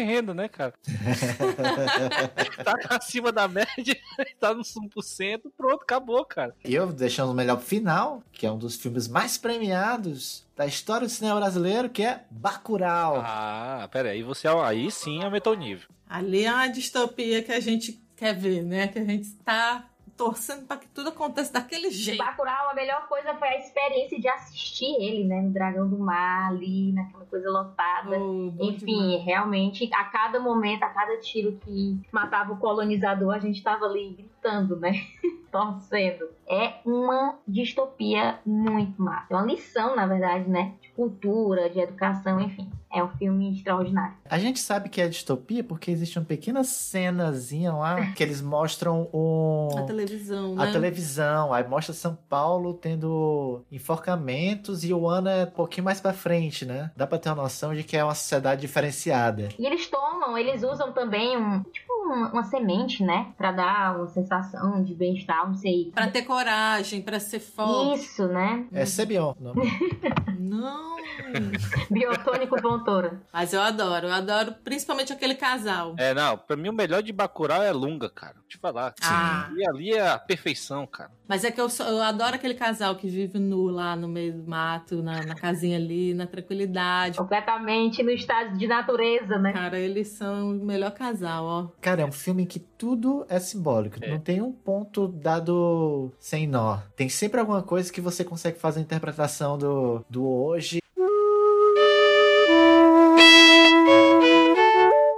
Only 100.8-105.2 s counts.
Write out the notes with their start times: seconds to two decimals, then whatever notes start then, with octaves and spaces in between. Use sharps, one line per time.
100.97 F#4
101.08 G#4
101.77 D5
102.47 E4
103.17 E5
103.86 C#5
104.21 B4
104.56 F#4 A4
104.73 F#4
104.91 D5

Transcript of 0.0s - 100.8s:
renda, né, cara? tá acima da média, tá nos 1%, pronto, acabou, cara. E eu deixando o melhor final, que é um dos filmes mais premiados da história do cinema brasileiro, que é Bacurau. Ah, pera aí, você aí sim aumentou o nível. Ali é uma distopia que a gente quer ver, né? Que a gente está torcendo para que tudo aconteça daquele jeito. Bacurau, a melhor coisa foi a experiência de assistir ele, né? No Dragão do Mar, ali, naquela coisa lotada. Oh, Enfim, demais. realmente, a cada momento, a cada tiro que matava o colonizador, a gente tava ali gritando, né? Torcendo. É uma distopia muito massa. É uma lição, na verdade, né? De cultura, de educação, enfim. É um filme extraordinário. A gente sabe que é distopia porque existe uma pequena cenazinha lá que eles mostram o... A televisão, a né? televisão, aí mostra São Paulo tendo enforcamentos e o ano é um pouquinho mais pra frente, né? Dá pra ter uma noção de que é uma sociedade diferenciada. E eles tomam, eles usam também um, tipo uma, uma semente, né? Pra dar uma sensação de bem-estar, não sei. Pra ter coragem, pra ser forte. Isso, né? É Sebion. não? Não. Biotônico Vontora. Mas eu adoro, eu adoro principalmente aquele casal. É, não, pra mim o melhor de Bacurau é Lunga, cara. Deixa eu falar. Ah. E ali é a perfeição, cara. Mas é que eu, só- eu adoro aquele casal que vive nu lá no meio do mato, na, na casinha ali, na tranquilidade. Completamente no estado de natureza, né? Cara, eles são o melhor casal, ó. Cara, é um filme em que tudo é simbólico. É. Não tem um ponto dado sem nó. Tem sempre alguma coisa que você consegue fazer a interpretação do, do hoje.